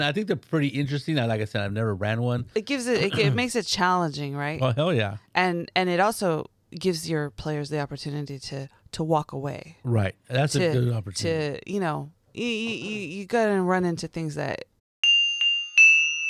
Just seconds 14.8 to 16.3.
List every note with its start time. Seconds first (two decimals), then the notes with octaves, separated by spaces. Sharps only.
15.04 F7
15.41 F7
15.78 E7